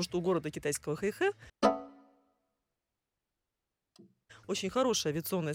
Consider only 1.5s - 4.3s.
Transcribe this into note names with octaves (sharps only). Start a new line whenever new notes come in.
C#4 G#4 A4 B4 E5 F#5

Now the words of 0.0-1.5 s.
что у города китайского Хэйхэ